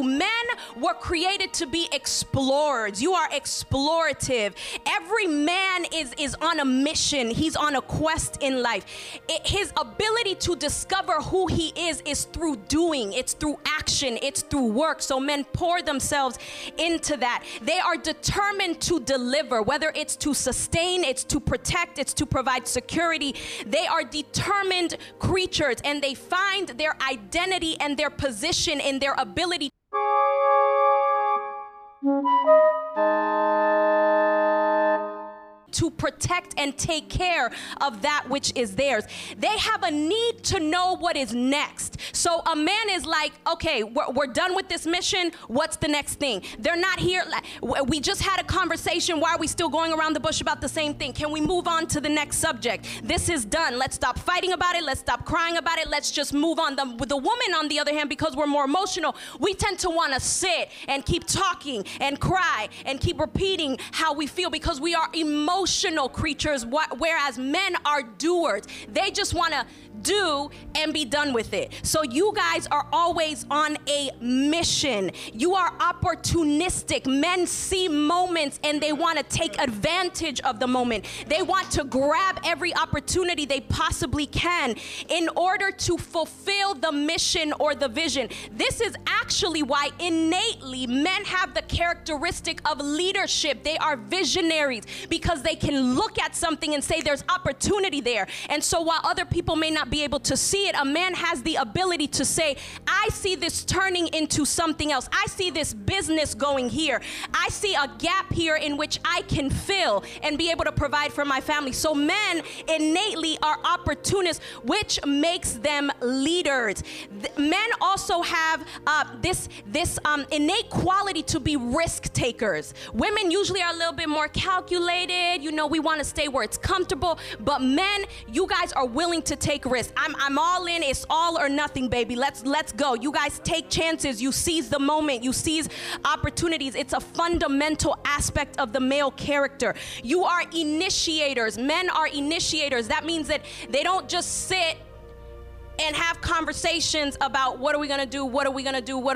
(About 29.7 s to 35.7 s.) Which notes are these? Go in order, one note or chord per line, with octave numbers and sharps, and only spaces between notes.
G#4 C#5 D6
C#4
B5
D#5
G#3 D#4 A5